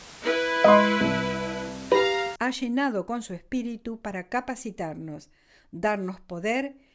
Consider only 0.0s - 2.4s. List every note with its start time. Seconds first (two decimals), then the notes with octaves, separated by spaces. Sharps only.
0.23 E4 B4
0.64 G#3 D#5 B5 C6
1.01 C2
1.92 G4 B4 F5 A#5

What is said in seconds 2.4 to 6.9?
ha llenado con su Espíritu para capacitarnos, darnos poder